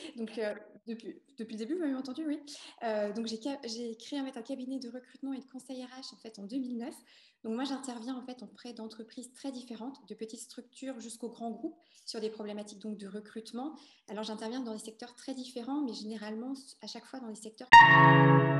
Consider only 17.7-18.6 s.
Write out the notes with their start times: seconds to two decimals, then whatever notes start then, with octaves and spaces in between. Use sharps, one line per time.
17.73 A#5
17.80 C#3 E3 C#6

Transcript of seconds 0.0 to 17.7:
Donc, euh, depuis, depuis le début, vous m'avez entendu, oui. Euh, donc, j'ai créé en fait, un cabinet de recrutement et de conseil RH en, fait, en 2009. Donc, moi, j'interviens en fait auprès d'entreprises très différentes, de petites structures jusqu'aux grands groupes, sur des problématiques donc, de recrutement. Alors, j'interviens dans des secteurs très différents, mais généralement, à chaque fois, dans des secteurs